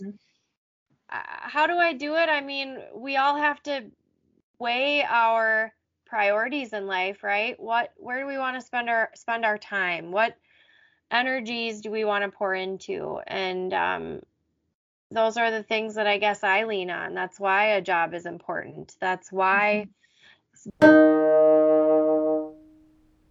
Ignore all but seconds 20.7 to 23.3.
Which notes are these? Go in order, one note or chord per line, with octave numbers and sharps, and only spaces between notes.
D#3 D#4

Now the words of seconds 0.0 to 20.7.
Mm-hmm. Uh, how do I do it? I mean, we all have to weigh our priorities in life, right? What where do we want to spend our spend our time? What energies do we want to pour into? And um, those are the things that I guess I lean on. That's why a job is important. That's why mm-hmm.